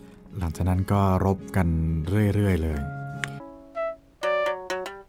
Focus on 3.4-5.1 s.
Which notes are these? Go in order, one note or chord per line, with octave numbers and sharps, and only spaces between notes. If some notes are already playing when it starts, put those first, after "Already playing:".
Already playing: C#4 E4
E5
F#3 D5
F#3
F#3
G3